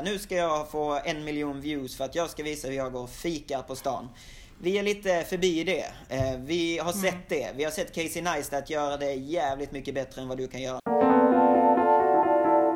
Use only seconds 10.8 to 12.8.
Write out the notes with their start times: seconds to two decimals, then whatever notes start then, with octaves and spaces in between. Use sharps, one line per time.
10.86 A#3 A4 D5 F#5 A5
11.01 C4
11.09 B3
11.32 F4 A4 D5 F#5 A5
11.55 F4
11.77 F4 A4 D5 F#5 A5
11.99 F#4
12.14 E4
12.22 F4 A4 D5 F#5 A5
12.44 E4